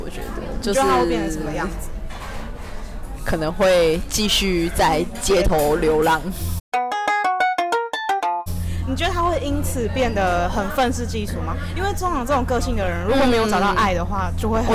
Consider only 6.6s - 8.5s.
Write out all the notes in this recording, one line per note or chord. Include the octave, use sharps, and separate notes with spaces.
B3
G#4
G#4
F#4
F#5
F4
A#4
A5
G4
F3